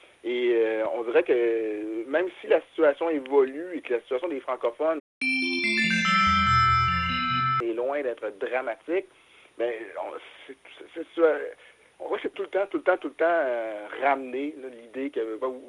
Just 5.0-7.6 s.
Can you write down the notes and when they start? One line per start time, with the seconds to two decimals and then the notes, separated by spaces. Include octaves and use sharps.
5.22 C4 D7
5.42 F4
5.64 A3 C7
5.78 A6
5.84 F3
5.90 G6
6.05 G3 E6
6.26 E2
6.47 B2 E6
6.68 E2
6.88 F3
7.10 B3
7.30 C3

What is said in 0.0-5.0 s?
Et on dirait que même si la situation évolue et que la situation des francophones